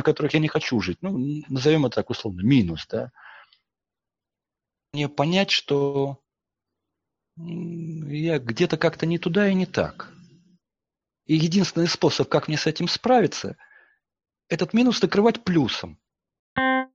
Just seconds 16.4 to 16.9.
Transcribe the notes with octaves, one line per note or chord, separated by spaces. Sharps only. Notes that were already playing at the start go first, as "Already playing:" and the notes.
C4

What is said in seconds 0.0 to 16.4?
в которых я не хочу жить. Ну, назовем это так условно, минус, да. Мне понять, что я где-то как-то не туда и не так. И единственный способ, как мне с этим справиться, этот минус накрывать плюсом.